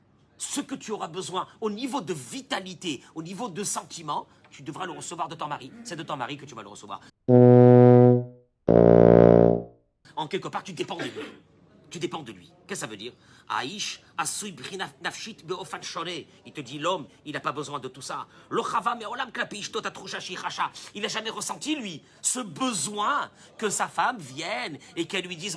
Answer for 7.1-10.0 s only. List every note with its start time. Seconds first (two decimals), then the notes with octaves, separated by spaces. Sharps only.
7.29 B2
8.68 A#1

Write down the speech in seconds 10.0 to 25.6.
En quelque part, tu dépends de lui. Tu dépends de lui. Qu'est-ce que ça veut dire Aïch, asui brinaf- nafshit beofan shone. Il te dit, l'homme, il n'a pas besoin de tout ça. Lo chava me'olam klapi ishto tatrusha shichacha. Il n'a jamais ressenti, lui, ce besoin que sa femme vienne et qu'elle lui dise,